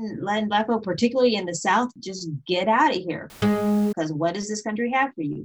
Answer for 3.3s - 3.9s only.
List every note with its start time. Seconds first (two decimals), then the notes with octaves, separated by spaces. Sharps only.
3.42 G#3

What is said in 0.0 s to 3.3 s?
letting black people, particularly in the South, just get out of here.